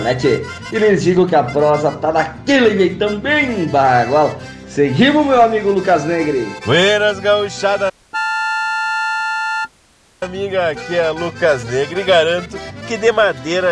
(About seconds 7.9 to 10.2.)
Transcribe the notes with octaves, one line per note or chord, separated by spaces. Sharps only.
A5 F6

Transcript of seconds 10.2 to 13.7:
amiga, aqui é Lucas Negre e garanto que de madeira